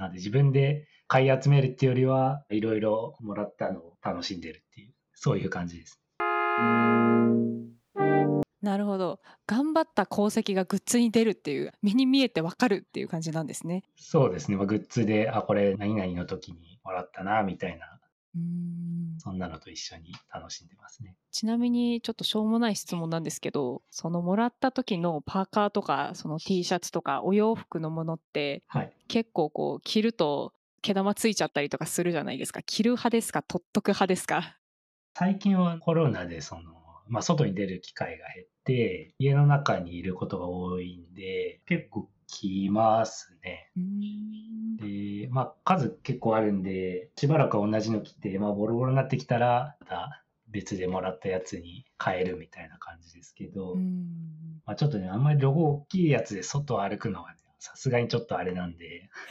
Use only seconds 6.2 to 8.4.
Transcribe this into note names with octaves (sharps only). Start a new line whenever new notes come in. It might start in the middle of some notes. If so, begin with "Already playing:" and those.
Already playing: F4 G#4
A#2 G#3
D3 G3 A#3 D#4 G4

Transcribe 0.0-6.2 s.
なので自分で買い集めるっていうよりは、いろいろもらったのを楽しんでるっていう、そういう感じです。